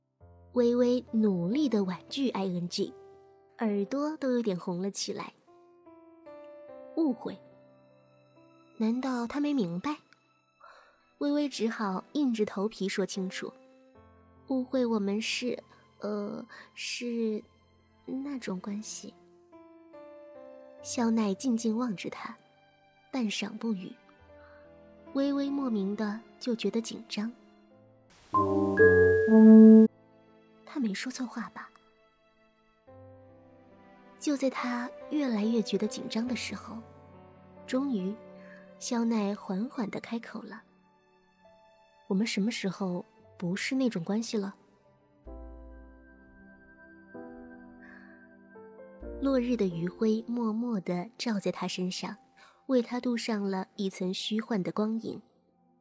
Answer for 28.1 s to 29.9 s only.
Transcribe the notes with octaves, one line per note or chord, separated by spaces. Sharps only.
G2 G3 D#4 C6
F#2 A4 G#6
A3